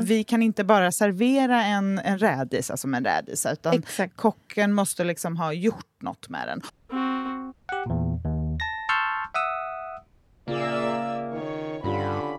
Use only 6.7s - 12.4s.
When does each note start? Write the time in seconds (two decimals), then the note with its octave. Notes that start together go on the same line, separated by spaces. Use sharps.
6.90 C4 F#4
7.69 G4 F#5
7.86 E2 A#2
8.25 D#2
8.60 A5 A#6
8.89 A5 C6 C#6 E6 F6 G6
9.34 E5 F#5 D#6 E6
10.48 A#2 C#3 A#3 F4 G#4 D5 E5 E6
11.33 D#3 C#5
11.84 G2 D3 C#4 F4 G4 B5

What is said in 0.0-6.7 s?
vi kan inte bara servera en, en rädisa som en rädisa utan Exakt. kocken måste liksom ha gjort något med den.